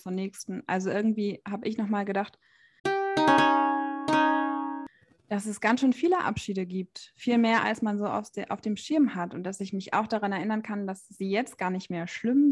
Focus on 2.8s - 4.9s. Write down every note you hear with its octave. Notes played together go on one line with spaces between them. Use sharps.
G4
D#4
C#4
C#4
C#4 D#4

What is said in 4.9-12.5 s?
dass es ganz schön viele Abschiede gibt. Viel mehr, als man so auf, de, auf dem Schirm hat. Und dass ich mich auch daran erinnern kann, dass sie jetzt gar nicht mehr schlimm